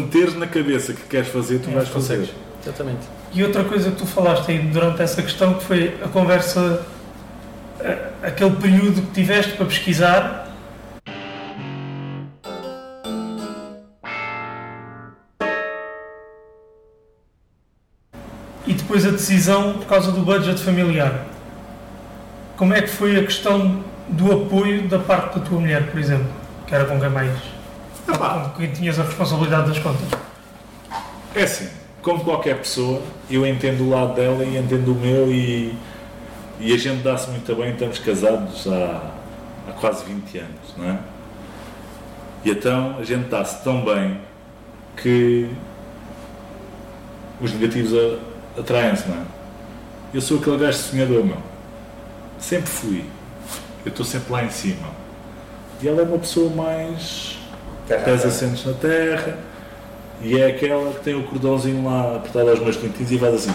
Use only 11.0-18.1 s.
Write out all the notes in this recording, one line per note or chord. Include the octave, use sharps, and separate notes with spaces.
G#3 D4 G4
C#3 F#3
F2 G3 A4
C4
F2 A2 A3 D6
C#2 G#3 E4 G#4
F#2 A#2 G3 G#3 F4 A4
A4 C#5 D#5